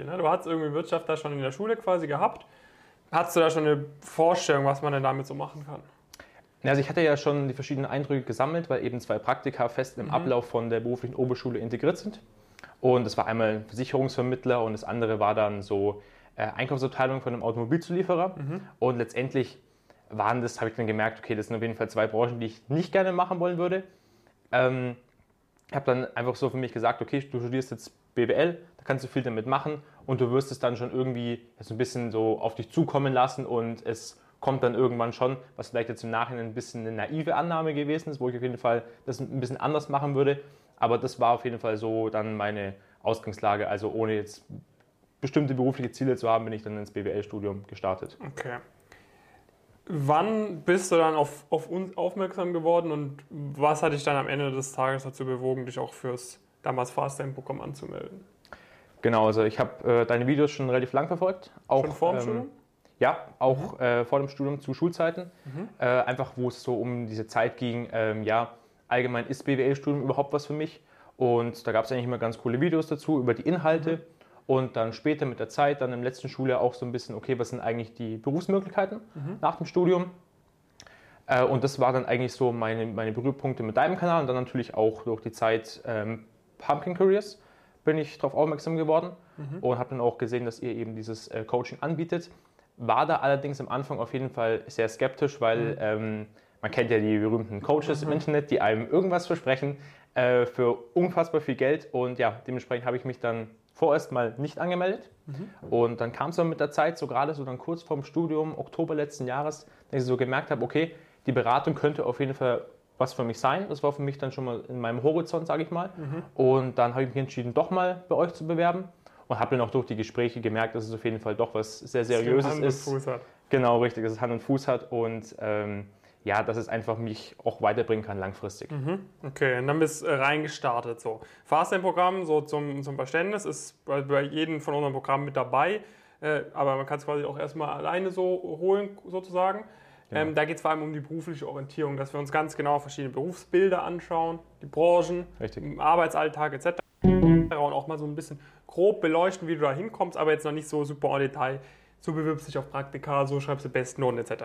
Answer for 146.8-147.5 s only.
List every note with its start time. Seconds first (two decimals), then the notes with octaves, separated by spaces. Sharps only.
147.04 F#1 F#3
147.22 E3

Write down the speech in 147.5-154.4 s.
und auch mal so ein bisschen grob beleuchten, wie du da hinkommst, aber jetzt noch nicht so super en Detail. So bewirbst dich auf Praktika, so schreibst du Bestnoten etc.